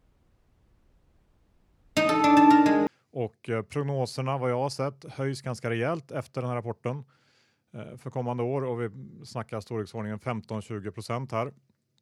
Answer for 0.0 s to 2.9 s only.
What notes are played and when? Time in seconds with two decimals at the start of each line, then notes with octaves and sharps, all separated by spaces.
1.97 D#4
2.09 A4
2.24 D4
2.37 A5
2.50 A#4
2.66 G#3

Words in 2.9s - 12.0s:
Och eh, prognoserna, vad jag har sett, höjs ganska rejält efter den här rapporten Eh, för kommande år och vi snackar storleksordningen 15-20 procent här.